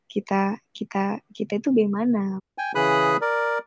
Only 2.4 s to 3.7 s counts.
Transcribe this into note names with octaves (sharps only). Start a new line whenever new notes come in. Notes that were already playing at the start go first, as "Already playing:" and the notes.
G5 G#5
C#3 E3 G#4 B5 D#6 F#6
A#4 D5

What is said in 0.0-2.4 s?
kita kita kita itu bagaimana